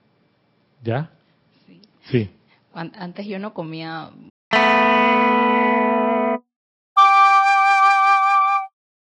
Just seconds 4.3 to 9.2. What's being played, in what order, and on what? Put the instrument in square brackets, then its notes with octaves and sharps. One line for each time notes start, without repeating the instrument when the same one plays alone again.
[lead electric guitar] A3 B3
[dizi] G5 [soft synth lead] D6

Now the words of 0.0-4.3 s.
¿Ya? Sí. Sí. An- Antes yo no comía